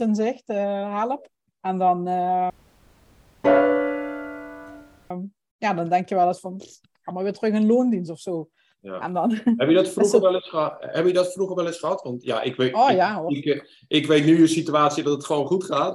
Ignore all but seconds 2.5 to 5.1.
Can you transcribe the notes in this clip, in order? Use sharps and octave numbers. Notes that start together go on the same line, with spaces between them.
D4 B4 C#5 E5 F5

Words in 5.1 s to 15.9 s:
ja, dan denk je wel eens van, pff, ga maar weer terug in loondienst of zo. ja. En dan, Heb, je dat vroeger wel eens heb je dat vroeger wel eens gehad? Want ja, ik weet, oh ik, ja ik, eh, ik weet nu een situatie dat het gewoon goed gaat.